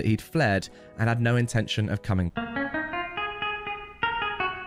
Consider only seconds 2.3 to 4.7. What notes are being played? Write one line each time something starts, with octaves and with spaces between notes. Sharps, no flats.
A#3
C#4
D#4
F4
G#4
G#4
G#4
A#4
G#4
F#4